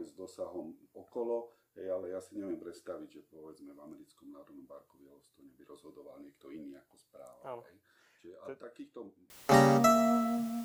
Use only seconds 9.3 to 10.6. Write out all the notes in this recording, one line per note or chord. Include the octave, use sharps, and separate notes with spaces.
C#3 G3 A#3 A#5
E5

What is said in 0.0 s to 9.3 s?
aj s dosahom okolo, hej, ale ja si neviem predstaviť, že povedzme v americkom národnom parku v Yellowstone by rozhodoval niekto iný ako správa. Hej. Čiže, a to, takýchto...